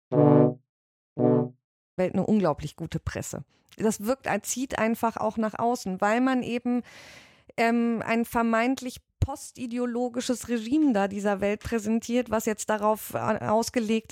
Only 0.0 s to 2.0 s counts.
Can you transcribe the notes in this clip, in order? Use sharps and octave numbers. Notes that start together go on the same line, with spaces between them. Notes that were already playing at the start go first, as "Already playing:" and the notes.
B2 D3
B2 D3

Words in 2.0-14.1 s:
Welt eine unglaublich gute Presse. Das wirkt, zieht einfach auch nach außen, weil man eben ähm, ein vermeintlich postideologisches Regime da dieser Welt präsentiert, was jetzt darauf ausgelegt